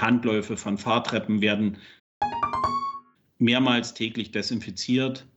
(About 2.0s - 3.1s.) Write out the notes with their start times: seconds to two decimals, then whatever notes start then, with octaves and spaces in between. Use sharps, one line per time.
2.22 G#5
2.32 A#5
2.43 D6
2.53 C6
2.64 C#6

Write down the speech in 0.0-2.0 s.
Handläufe von Fahrtreppen werden